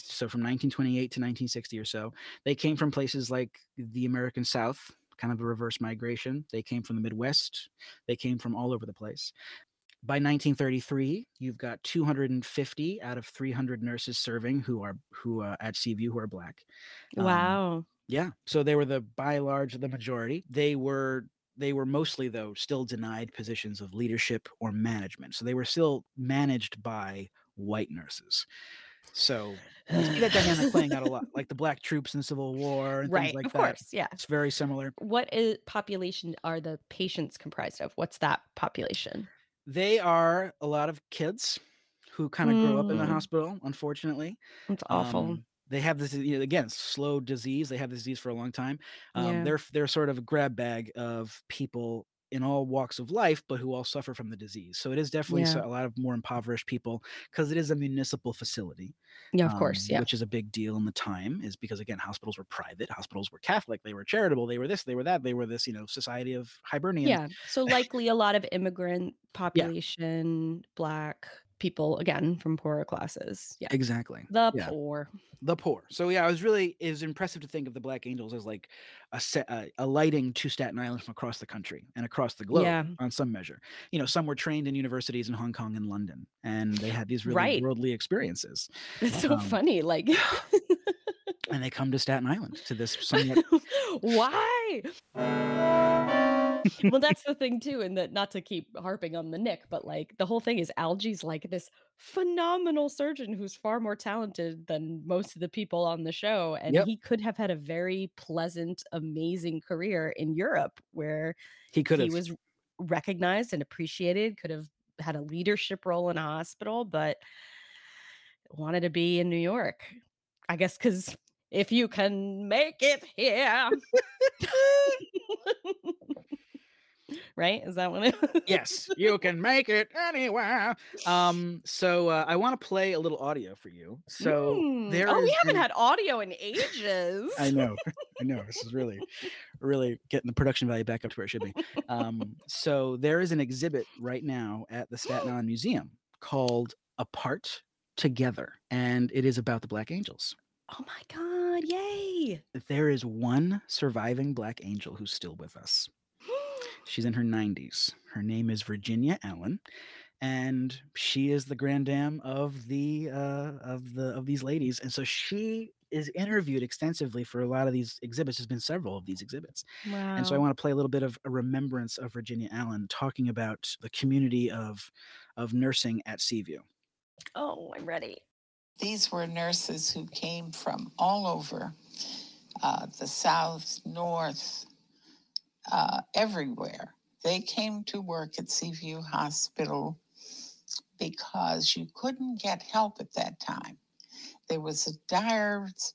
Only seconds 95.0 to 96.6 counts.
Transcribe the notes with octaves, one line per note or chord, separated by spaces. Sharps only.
B2 D3 G#3
E4
C4 C#4 D#4 D5